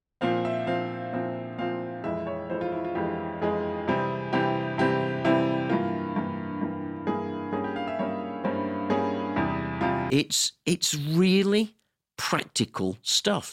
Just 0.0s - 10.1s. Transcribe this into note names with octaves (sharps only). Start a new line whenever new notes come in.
A#2 F3 C4 F5
E5
A#2 F3 C4 F5
A#2 F3 C4
A#2 F3 C4 F5
F2 E3 G#3 E5
C#5
F2 E3 G#3 C5
F4
E4
F4
F2 E3 G#3 G4
F2 E3 G#3 G#4
C3 E3 G3 C4
C3 E3 G3 C4 G4
C3 E3 G3 C4 G4
C3 E3 G3 C4 E4
G2 E3 A#3 F4
G2 E3 A#3
G2 E3 A#3
G2 E3 A#3 G#4
G2 G3 A#3 C#4 G#4
G4
F5
E5
G2 G3 A#3 C#4 C#5
G2 G3 A#3 C#4 C5
G2 G3 A#3 C#4 G#4
E2 C3 G3
C3 G3 F4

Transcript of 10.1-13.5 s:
It's it's really practical stuff.